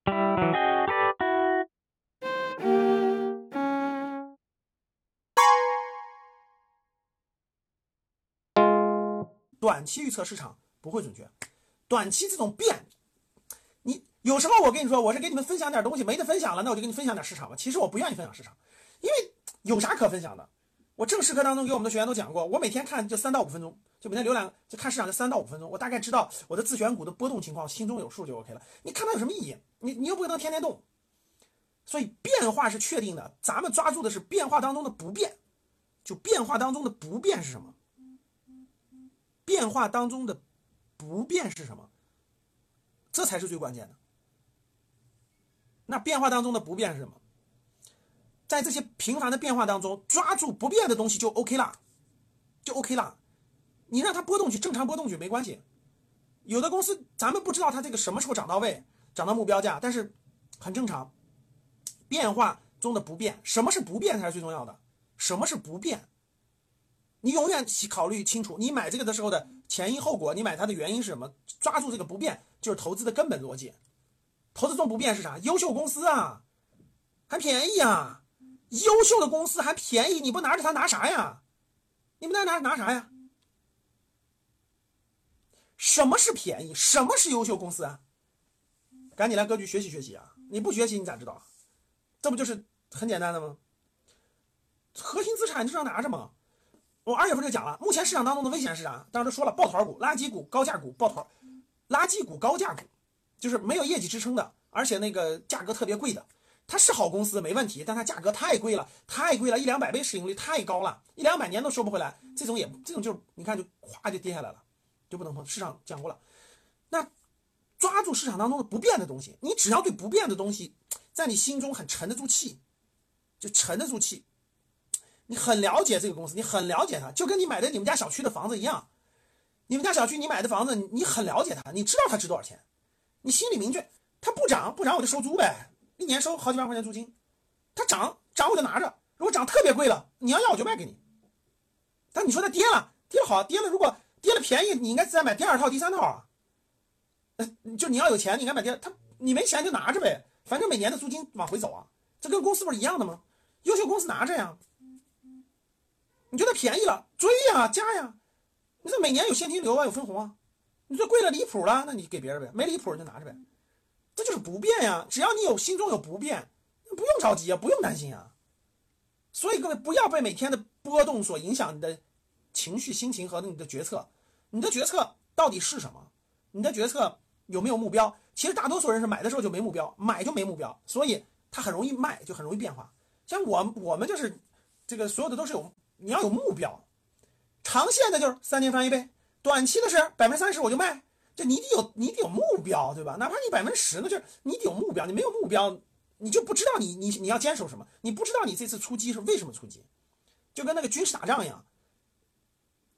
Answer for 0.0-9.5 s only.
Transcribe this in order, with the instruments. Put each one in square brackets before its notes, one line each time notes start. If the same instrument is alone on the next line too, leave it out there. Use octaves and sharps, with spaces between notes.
[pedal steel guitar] G3 E4
E3 F#3
C#4 F#4 G#4 D#5 G5
G4 A4 B4 D5
E4 F#4
[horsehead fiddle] C5
A#3 G4
C#4
[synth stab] B4 G#5 A#5 C6 C#6
[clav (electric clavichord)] G#3 F4